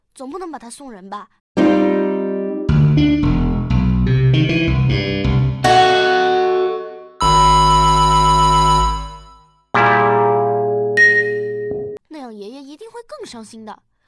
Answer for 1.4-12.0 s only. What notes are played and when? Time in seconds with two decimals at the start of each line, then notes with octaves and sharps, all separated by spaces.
1.57 G3 C4 D#4 F4
2.69 D2
2.97 D4
3.22 E1
3.70 B1
4.06 C3
4.33 D#3
4.49 E3
4.67 C2
4.89 G2
5.24 C2
5.64 F#4 A4 D#5
7.21 G#1 B5 E6
9.74 A#2 G3 E4 G#4
10.97 A#6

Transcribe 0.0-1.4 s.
总不能把它送人吧？